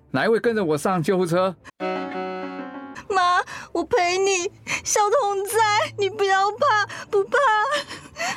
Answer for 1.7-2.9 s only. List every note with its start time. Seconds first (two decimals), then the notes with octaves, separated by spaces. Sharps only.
1.80 F#3 D#4
1.96 C#4
2.12 F#3
2.43 C#4
2.59 C4
2.74 C#4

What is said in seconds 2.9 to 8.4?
妈，我陪你。小童在，你不要怕，不怕。